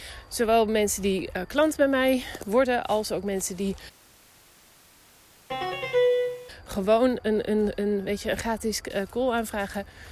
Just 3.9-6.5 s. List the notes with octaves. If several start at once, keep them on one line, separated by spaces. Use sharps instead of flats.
C4
F#4
C#5
C5
B4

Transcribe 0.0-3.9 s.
zowel mensen die uh, klant bij mij worden, als ook mensen die